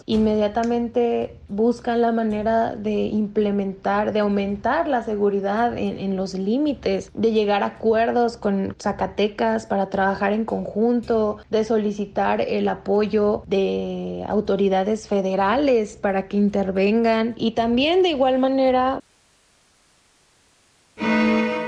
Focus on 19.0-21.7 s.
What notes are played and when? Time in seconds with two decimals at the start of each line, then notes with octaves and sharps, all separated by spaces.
21.00 E3 A3 D#4 B4